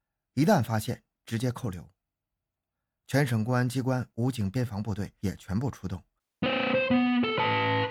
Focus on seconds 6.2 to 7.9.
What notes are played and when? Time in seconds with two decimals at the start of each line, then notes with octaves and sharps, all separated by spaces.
6.43 B3 C5
6.75 C5
6.91 B3
7.24 A4
7.38 B4 A5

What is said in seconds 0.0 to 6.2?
一旦发现，直接扣留。全省公安机关、武警、边防部队也全部出动，